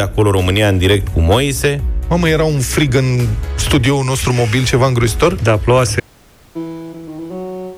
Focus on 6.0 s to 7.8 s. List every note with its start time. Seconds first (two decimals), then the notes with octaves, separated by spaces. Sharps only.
6.55 E3
6.94 E3
7.08 D#3
7.19 E3
7.31 F#3